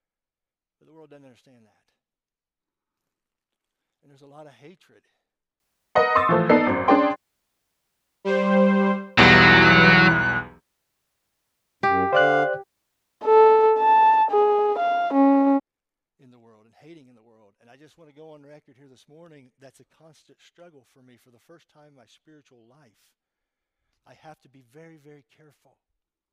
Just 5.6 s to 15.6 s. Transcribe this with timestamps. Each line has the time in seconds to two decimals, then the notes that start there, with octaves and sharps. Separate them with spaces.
5.95 A#4 B4 D#5 F#5
6.15 C6 C#6 D#6 E6 A6
6.29 E3 F3 A3
6.49 B3 D#4 A4 D5 C7
6.67 G#1 F#2
6.88 C#4 D4 G#4 D5 G5 C6
8.24 G3 C5
9.18 B1 E2 E3 F#3 G3 F#6
11.83 F#2 G4
12.13 D3 C5 D5 F5 F#6
13.25 A4
13.78 A5
14.31 G#4
14.78 F5
15.13 C#4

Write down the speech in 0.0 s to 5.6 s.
but the world doesn't understand that, and there's a lot of hatred